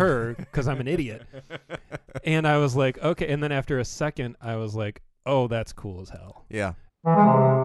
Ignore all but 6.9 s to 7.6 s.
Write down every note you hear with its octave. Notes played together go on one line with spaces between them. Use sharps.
E3
G#3
C3